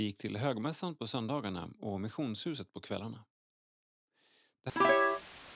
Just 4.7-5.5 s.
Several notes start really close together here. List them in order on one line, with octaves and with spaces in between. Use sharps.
E4 G4 E5 C#5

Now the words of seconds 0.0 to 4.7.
gick till högmässan på söndagarna och missionshuset på kvällarna. Det